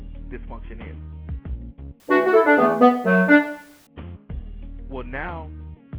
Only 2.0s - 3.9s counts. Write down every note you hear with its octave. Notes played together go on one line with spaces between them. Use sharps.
E2 E3 A3 D4 F#4
F#4
E4 A4
D4
E2 E3 A3 B3
B3
F#2 F#3 A3
D4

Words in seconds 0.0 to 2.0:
this function is.